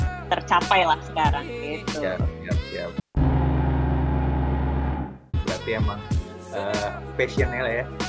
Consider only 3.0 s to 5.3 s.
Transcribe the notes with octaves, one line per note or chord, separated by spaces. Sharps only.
C#2 C3 D#3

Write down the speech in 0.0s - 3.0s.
tercapai lah sekarang gitu. Siap, siap, siap.